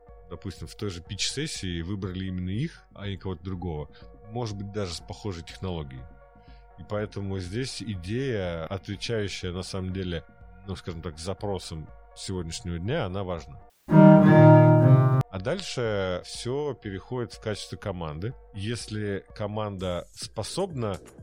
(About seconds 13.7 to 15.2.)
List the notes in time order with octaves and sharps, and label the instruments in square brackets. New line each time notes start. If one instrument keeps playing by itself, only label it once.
[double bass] D#3 G3
A#2 D#3
C3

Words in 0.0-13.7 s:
допустим, в той же пич-сессии выбрали именно их, а не кого-то другого. Может быть, даже с похожей технологией. И поэтому здесь идея, отвечающая на самом деле, ну, скажем так, запросам сегодняшнего дня, она важна.